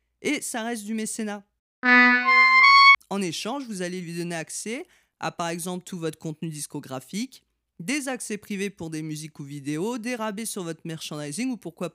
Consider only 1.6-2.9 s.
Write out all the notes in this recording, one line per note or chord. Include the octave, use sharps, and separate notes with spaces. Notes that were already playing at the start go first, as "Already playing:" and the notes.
B3
C6
C#6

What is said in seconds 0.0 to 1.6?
Et ça reste du mécénat.